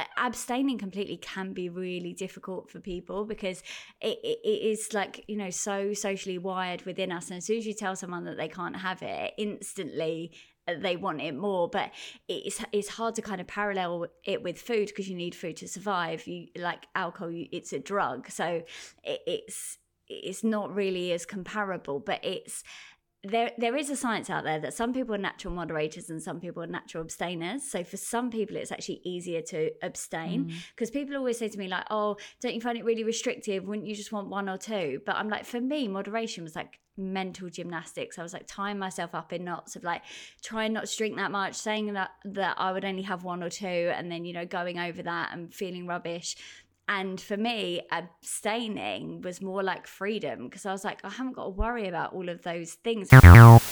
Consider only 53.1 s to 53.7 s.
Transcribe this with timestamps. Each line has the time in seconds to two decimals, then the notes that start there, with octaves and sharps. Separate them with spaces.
53.12 C3
53.23 F2
53.35 A#2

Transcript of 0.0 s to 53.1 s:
abstaining completely can be really difficult for people because it, it, it is like you know so socially wired within us. And as soon as you tell someone that they can't have it instantly uh, they want it more. But it's it's hard to kind of parallel it with food because you need food to survive. You like alcohol you, it's a drug. So it, it's it's not really as comparable but it's there there is a science out there that some people are natural moderators and some people are natural abstainers. So for some people it's actually easier to abstain mm. because people always say to me like, "Oh, don't you find it really restrictive? Wouldn't you just want one or two? But I'm like, for me, moderation was like mental gymnastics. I was like tying myself up in knots of like trying not to drink that much, saying that that I would only have one or two, and then you know going over that and feeling rubbish. And for me, abstaining was more like freedom because I was like, oh, I haven't got to worry about all of those things.